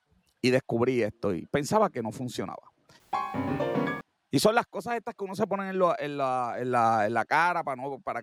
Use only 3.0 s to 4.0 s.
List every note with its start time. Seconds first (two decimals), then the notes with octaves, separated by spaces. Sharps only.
3.13 G5 G#5 C6 C#6
3.34 G2 C3 C#4
3.47 D#2 C#3
3.60 F4 A#4 C5 D5
3.74 D3 E3 G3 A#3 B3 C#4
3.86 D6 G#6 C#7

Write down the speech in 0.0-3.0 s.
Y descubrí esto y pensaba que no funcionaba.